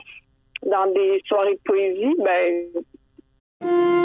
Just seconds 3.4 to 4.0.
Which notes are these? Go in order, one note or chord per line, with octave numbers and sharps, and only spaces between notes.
F4